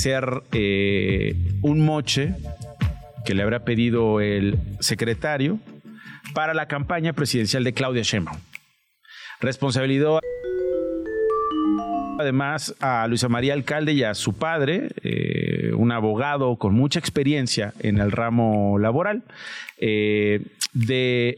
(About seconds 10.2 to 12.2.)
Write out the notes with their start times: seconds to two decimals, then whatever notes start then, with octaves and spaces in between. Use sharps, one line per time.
10.23 B4
10.44 F#4
10.59 C5
10.73 E4
11.06 A4
11.30 D6
11.51 D#4
11.65 G#3
11.78 F5
11.93 C#4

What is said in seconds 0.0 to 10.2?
ser eh, un moche que le habrá pedido el secretario para la campaña presidencial de Claudia Sheinbaum. Responsabilizó